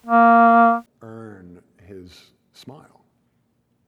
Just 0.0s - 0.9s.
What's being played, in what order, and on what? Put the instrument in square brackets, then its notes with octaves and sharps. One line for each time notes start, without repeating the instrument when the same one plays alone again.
[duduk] A#3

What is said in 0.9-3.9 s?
earn his smile.